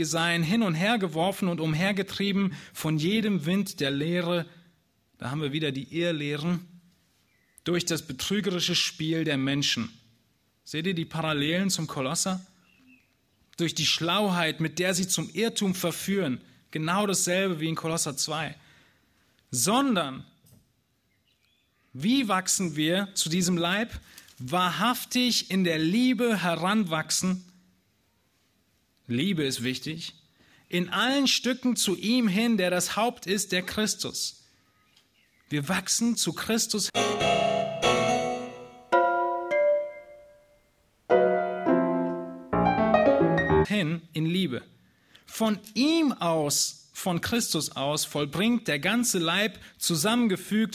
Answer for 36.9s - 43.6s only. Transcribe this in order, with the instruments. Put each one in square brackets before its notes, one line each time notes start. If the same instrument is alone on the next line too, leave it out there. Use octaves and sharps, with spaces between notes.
[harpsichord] G#3 A#3 C4 C#4 G4
G2 C#3 E3
B2 E3 A3 A#3 C#4
B3
[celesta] F4 C5 C#5 F5 B5 F6
D5 C7
[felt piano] F#3 B4 D#5 F5
F3 C4 E4
[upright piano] A#1
G5
A3
D#5
C#4
E3
A#6
D#2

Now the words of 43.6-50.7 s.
hin in Liebe. Von ihm aus, von Christus aus, vollbringt der ganze Leib, zusammengefügt